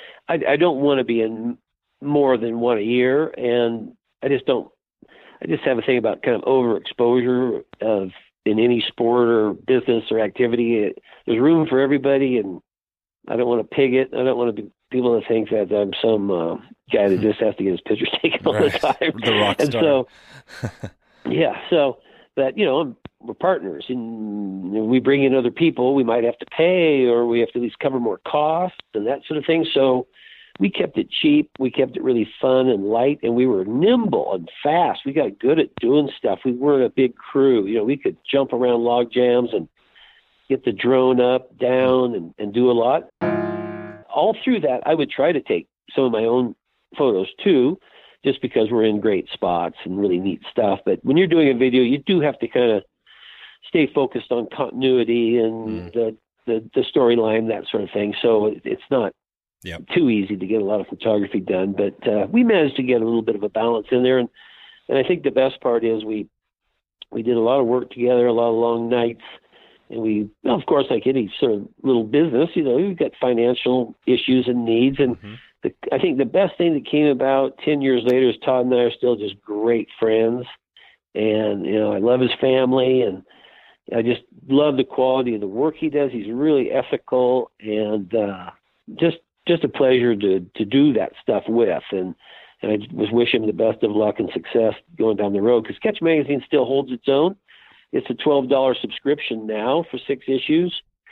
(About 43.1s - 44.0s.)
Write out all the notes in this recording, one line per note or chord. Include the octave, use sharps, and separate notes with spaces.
G#2 F3 E4